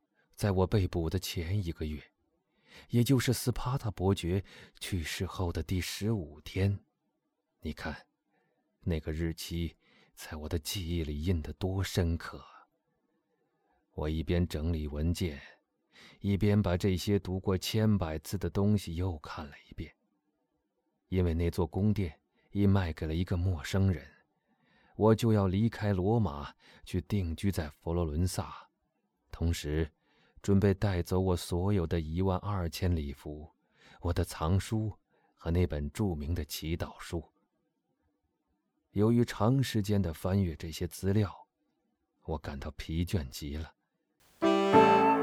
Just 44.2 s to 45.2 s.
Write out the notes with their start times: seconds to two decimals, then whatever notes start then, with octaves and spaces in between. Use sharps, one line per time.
44.42 G3 E4
44.73 A1 A3 A4 A5